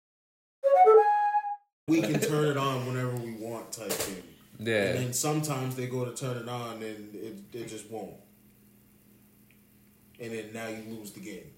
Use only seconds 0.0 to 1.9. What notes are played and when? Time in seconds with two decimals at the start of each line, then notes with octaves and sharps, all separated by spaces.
0.64 C#5
0.75 F#5
0.86 A4
0.96 G#5